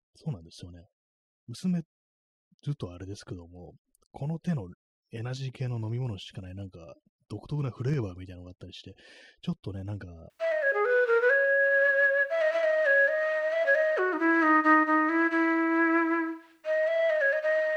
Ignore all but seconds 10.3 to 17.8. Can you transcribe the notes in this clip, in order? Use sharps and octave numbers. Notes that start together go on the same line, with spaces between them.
E5
D#5
C#5
G#4
B4
A#4
B4
C#5
E5
D#5
E5
D#5
C#5
D#5
E5
C#5
D#5
F#4
D#4
E4
D#4
D#4
D#4
E4
E4
D#5
E5
D#5
C#5
D#5
D#5